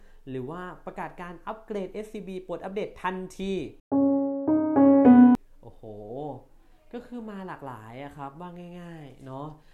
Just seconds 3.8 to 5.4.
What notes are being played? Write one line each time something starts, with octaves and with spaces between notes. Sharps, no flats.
C#4
D#4
C#4
B3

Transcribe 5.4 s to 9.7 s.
โอ้โหก็คือมาหลากหลายอะครับว่าง่ายๆเนาะ